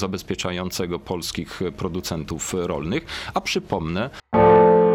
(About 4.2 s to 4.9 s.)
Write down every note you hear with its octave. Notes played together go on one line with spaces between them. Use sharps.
A2 F3 A3 D4